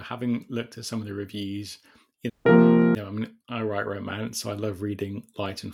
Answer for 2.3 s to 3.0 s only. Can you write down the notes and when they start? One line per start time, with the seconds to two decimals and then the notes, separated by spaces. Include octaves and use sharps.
2.45 C3 F3 A#3 A#4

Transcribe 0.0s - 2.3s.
having looked at some of the reviews, you